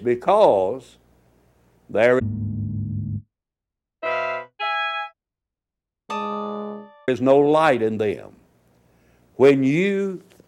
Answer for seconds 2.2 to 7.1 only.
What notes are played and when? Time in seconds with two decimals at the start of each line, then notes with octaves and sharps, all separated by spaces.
2.21 G1 D2 G#2 A#3
4.03 B2 B4 C5 E5 F5
4.60 E5 G#5
6.10 G#3 D5 A5 D#6